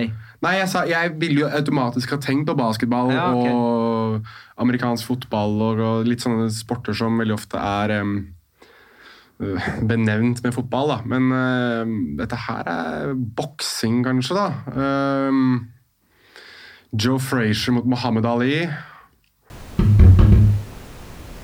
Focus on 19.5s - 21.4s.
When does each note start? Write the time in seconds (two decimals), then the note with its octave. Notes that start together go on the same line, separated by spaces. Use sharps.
19.79 G#2
19.99 F#2
20.19 G#2
20.32 G#2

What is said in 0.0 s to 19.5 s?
jeg. Nei, jeg, sa, jeg ville jo automatisk ha tenkt på basketball Ja, okay. og amerikansk fotball og, og litt sånne sporter som veldig ofte er øh, benevnt med fotball, da. Men uh, dette her er boksing, kanskje, da. Em, Joe Frazier mot Mohammed Ali.